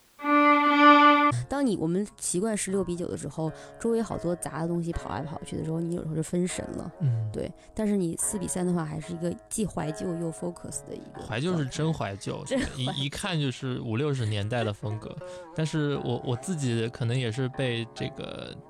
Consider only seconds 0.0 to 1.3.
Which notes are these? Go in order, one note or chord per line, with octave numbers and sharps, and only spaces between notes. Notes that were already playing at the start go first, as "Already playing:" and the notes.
D4
D4